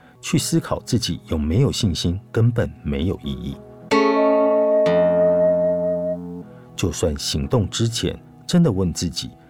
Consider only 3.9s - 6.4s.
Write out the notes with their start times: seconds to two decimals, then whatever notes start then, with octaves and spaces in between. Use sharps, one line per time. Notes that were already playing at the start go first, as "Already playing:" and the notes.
3.91 A3 C#4 G#4
4.15 D#5
4.86 F2